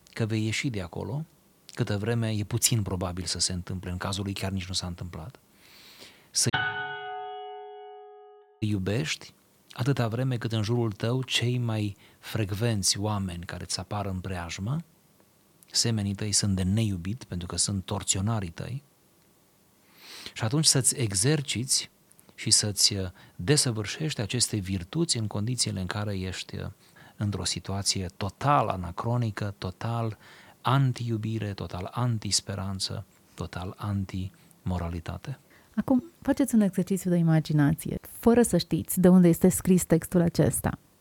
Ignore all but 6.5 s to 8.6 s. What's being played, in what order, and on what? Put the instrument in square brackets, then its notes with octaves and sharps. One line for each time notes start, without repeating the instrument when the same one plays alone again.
[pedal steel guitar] G#4 F#5 A5 F#6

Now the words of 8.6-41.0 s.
iubești atâta vreme cât în jurul tău cei mai frecvenți oameni care îți apară în preajmă, semenii tăi sunt de neiubit pentru că sunt torționarii tăi, și atunci să-ți exerciți și să-ți desăvârșești aceste virtuți în condițiile în care ești într-o situație total anacronică, total anti-iubire, total anti-speranță, total anti-moralitate. Acum, faceți un exercițiu de imaginație, fără să știți de unde este scris textul acesta.